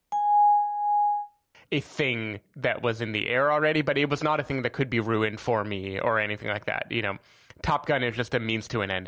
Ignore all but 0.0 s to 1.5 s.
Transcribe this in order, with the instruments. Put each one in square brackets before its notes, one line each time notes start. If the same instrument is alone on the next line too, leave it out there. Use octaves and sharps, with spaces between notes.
[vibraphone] G#5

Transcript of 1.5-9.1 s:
a thing that was in the air already, but it was not a thing that could be ruined for me or anything like that. You know, Top Gun is just a means to an end.